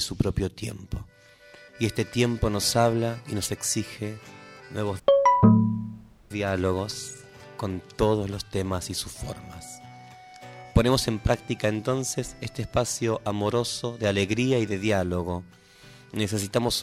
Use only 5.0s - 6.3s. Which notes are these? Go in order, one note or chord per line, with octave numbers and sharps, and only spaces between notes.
C#5
B5
A2 F#3 A3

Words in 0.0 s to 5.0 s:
su propio tiempo. Y este tiempo nos habla y nos exige nuevos